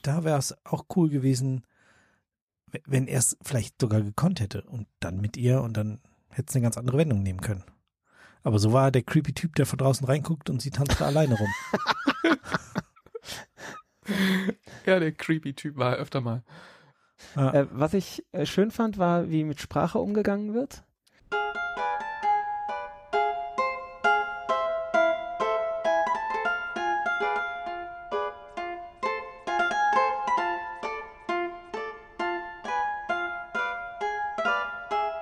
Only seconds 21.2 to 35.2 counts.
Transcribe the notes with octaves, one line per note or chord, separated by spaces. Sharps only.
G#4 F5
F5
B4 D5 G#5
A5
G#4 G#5
B4 D5
G#4 F5
C5
G#4 F5
C5 E5
E4 F5
A4 C5 E5
E4 G#5
B5
A5
A4 C5
F5
F4 G#5
F5
G#4 B4 D5
F5
F4
G#4 B4 D5
F4
A4 C5
F4 G#5
F5
G#5
A4 C5
B5
F4 A5
A4 D5
F4
A4 D5
F4 A5
B4 D5 G#5
F4 F5
B4 D5 F5
G#4 G#5
E5
B4 D5 F5
G#4 E5